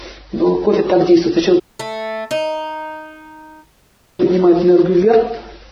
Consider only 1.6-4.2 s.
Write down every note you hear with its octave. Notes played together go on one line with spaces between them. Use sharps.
A3
D#4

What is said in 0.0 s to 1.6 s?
Но кофе так действует. Сначала